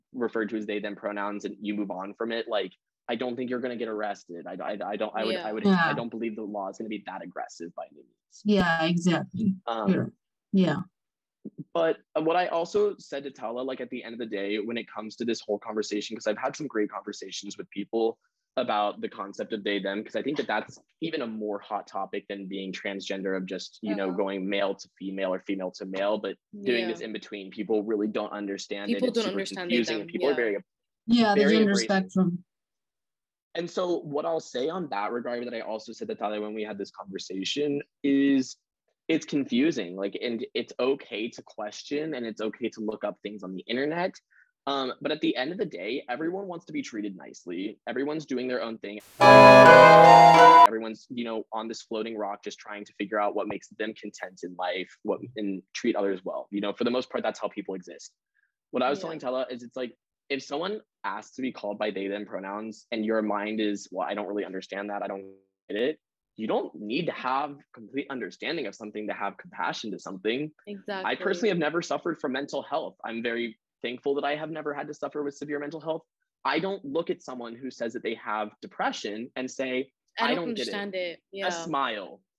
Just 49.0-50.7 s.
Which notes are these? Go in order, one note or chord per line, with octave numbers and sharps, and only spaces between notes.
C3 G#3 E4 D5 G#5
E3 G#3 B4 C5 D#5 F#5
F5 A#5
E4 G4 B4